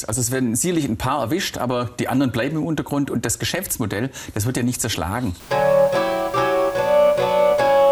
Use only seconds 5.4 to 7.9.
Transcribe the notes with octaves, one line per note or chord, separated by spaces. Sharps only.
D3 F#3 C#4
F#3 C#4 E4 G4
F#3 C#4 E4 G4
F#3 B3 D4
F#3 B3 D4
F#3 C#4 E4